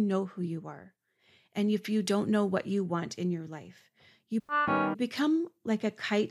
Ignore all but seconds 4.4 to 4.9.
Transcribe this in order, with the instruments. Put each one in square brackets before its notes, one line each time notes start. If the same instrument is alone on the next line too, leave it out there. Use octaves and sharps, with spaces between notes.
[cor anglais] D4
[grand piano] D#3 G3 B3 D#4 [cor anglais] C#4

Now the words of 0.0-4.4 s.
know who you are and if you don't know what you want in your life. You